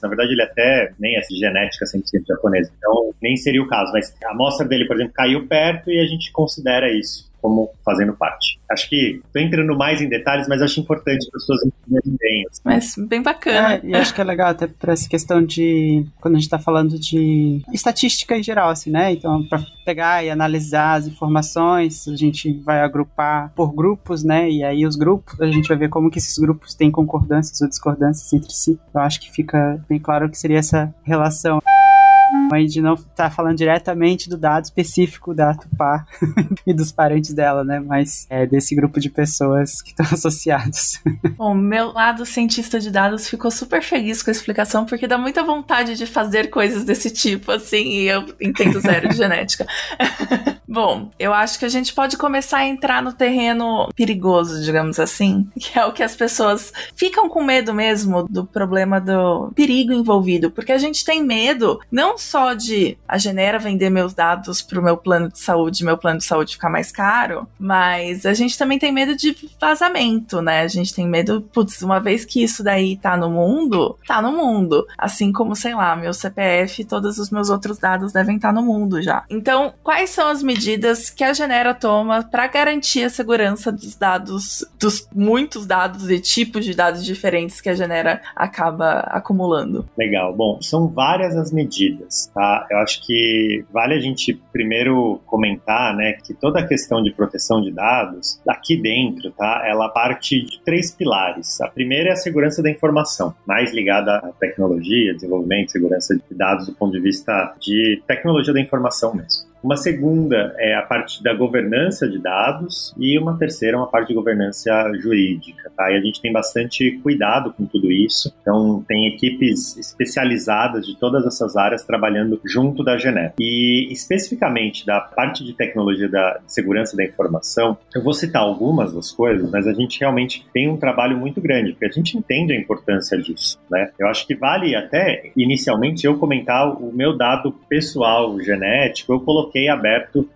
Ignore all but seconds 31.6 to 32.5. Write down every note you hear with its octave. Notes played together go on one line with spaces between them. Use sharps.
G5
C#4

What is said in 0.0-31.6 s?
na verdade ele até nem é genética 100% japonesa, então nem seria o caso, mas a amostra dele, por exemplo, caiu perto e a gente considera isso como fazendo parte. Acho que estou entrando mais em detalhes, mas acho importante as pessoas entenderem bem. Assim. Mas bem bacana. É, e acho que é legal até para essa questão de quando a gente está falando de estatística em geral, assim, né? Então, para pegar e analisar as informações, a gente vai agrupar por grupos, né? E aí os grupos, a gente vai ver como que esses grupos têm concordâncias ou discordâncias entre si. Eu acho que fica bem claro que seria essa relação